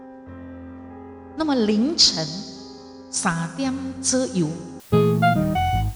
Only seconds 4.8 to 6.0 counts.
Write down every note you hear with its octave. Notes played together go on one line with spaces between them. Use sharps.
A#2 E3 A3 G#4
F5
D1 D#3 G3 D#4
F1 F#5
G#1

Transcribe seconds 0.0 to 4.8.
那么凌晨三点左右，